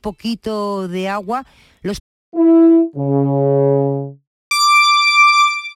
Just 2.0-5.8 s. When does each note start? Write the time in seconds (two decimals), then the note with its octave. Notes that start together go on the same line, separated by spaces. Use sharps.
2.35 E4
2.96 C#3
4.51 D6 D7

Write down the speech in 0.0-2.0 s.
poquito de agua. Los